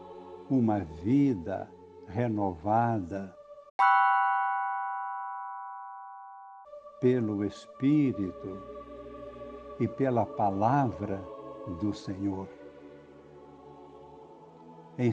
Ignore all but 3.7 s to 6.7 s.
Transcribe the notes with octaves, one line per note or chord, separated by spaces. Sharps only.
G5 B5 C#6 E6 F#6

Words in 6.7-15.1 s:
pelo Espírito e pela palavra do Senhor. Em